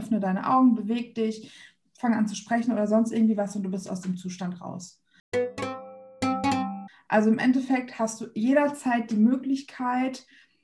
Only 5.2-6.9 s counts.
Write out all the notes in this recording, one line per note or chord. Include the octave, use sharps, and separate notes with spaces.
B3
C#4
C4
C4
C#4
C4